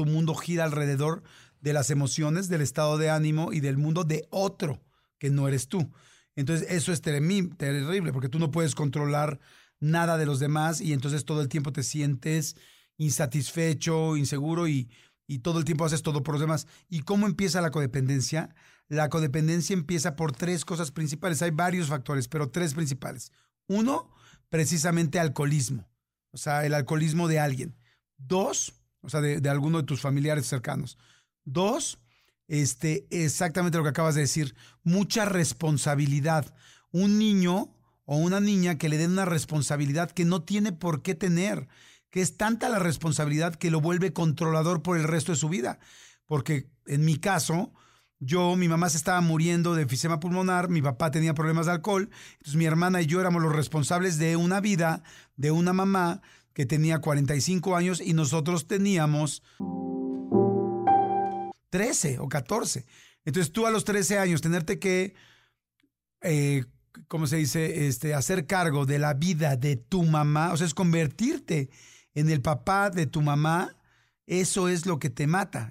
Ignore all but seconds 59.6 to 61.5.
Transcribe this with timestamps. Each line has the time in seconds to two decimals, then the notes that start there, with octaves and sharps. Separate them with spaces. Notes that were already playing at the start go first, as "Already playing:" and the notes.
Already playing: F2 G3
60.31 A#2 G3
60.87 G5